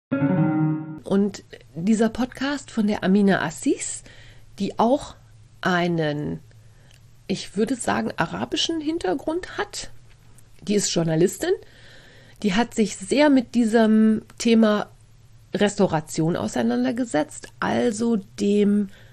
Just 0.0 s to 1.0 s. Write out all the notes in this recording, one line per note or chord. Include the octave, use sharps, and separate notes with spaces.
C#4
D3
F#3
D#3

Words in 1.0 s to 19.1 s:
Und dieser Podcast von der Amina Assis, die auch einen, ich würde sagen, arabischen Hintergrund hat, die ist Journalistin, die hat sich sehr mit diesem Thema Restauration auseinandergesetzt, also dem,